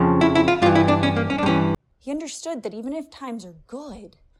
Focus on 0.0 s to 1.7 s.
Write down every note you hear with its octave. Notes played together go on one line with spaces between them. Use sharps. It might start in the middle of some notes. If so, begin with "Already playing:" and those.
Already playing: F2 C#3 F3
E4
E4
F4
G2 E3 F4
E4
D4
C#4
A#3
C#4
D4
G2 E3 C#4